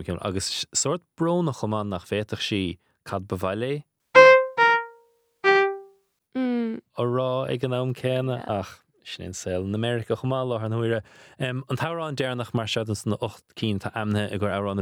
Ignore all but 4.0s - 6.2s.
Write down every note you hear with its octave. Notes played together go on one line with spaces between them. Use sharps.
C5
A#4
G4